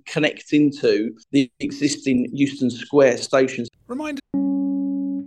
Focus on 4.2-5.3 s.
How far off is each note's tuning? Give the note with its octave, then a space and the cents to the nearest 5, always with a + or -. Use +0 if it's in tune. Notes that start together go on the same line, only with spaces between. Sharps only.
G3 +5 C#4 +0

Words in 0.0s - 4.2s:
connect into the existing Euston Square stations. Remind